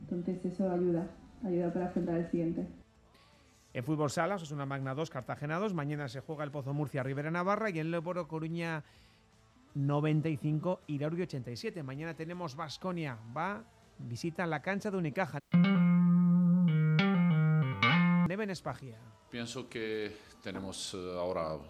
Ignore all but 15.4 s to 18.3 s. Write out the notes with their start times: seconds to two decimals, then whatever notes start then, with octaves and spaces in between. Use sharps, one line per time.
15.54 F3
15.64 G3
15.75 F3
16.68 D#3
16.99 G3
17.14 F3
17.30 D#3
17.62 C3
17.72 G2
17.82 A#2
17.93 F3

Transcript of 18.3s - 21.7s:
Neven Espagia. Pienso que tenemos eh, ahora